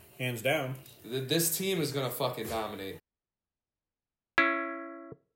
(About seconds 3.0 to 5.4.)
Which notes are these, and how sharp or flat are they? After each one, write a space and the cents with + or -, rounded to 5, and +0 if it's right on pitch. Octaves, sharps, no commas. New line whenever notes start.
C#4 -5 E4 +20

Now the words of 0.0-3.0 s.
hands down. This team is gonna fucking dominate.